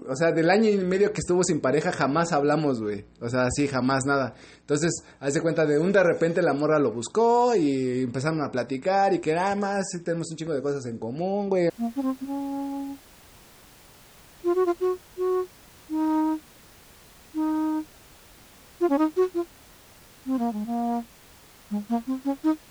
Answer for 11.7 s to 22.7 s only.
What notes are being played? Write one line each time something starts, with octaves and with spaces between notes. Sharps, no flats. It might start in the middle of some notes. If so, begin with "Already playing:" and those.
A#3
C#4
C4
C4
C#4
F4
F#4
F4
F#4
F#4
D#4
D#4
F4
C#4
D#4
F#4
F4
C4
A#3
G#3
A#3
G#3
A#3
C4
C#4
D#4